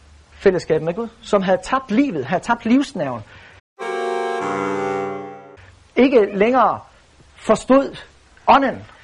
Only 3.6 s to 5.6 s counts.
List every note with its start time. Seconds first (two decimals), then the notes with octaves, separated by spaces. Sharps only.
3.80 F#3 A#3 F#4 G4 A4 C5
4.40 G2 C#3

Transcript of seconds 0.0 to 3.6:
fællesskabet med Gud, som havde tabt livet, havde tabt livsnerven,